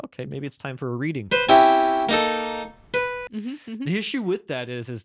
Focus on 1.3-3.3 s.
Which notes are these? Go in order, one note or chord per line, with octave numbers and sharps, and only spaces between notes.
B4 C5
C4 C#4 E4 G4
A#3 D#4 A4
B4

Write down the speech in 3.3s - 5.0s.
Mhm, mhm. The issue with that is is